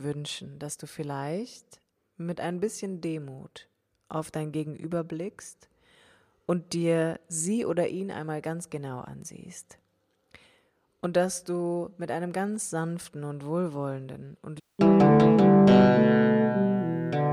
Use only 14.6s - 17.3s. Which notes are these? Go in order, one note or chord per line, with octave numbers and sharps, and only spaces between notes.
E3 G3
D3
A3
E3
D3 G3
B2
A3
G3
E3
D3